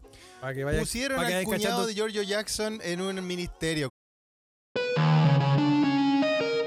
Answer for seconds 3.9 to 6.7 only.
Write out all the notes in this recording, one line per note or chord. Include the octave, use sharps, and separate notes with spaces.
B4
D#2
C#3
C#3
D4
C#4
D#5
A#4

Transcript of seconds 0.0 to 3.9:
Para que vaya Pusieron para que al cuñado cachando- de Giorgio Jackson en un ministerio,